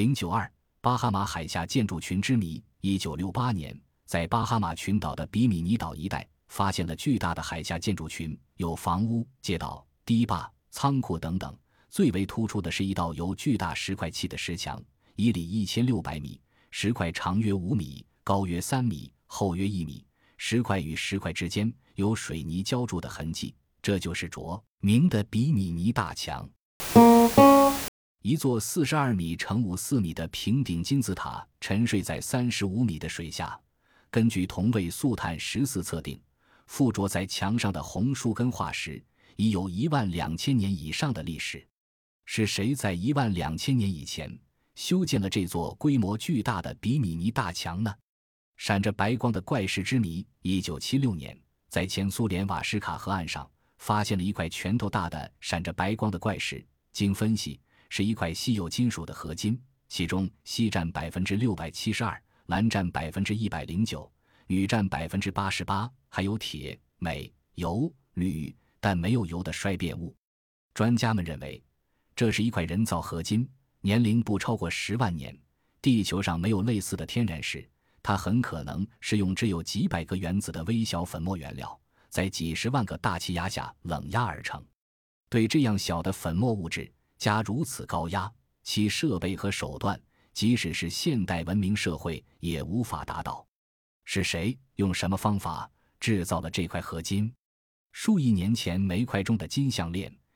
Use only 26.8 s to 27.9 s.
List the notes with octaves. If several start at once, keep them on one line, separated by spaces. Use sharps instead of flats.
A#3
C#4